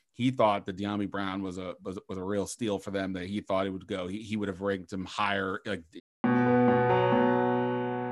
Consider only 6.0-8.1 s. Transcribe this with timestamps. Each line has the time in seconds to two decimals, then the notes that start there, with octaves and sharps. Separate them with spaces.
6.24 B2
6.46 B3
6.68 B2
6.89 F#3
7.12 B2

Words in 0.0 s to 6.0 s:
he thought that Dyami Brown was a was, was a real steal for them. That he thought it would go. He, he would have ranked him higher, like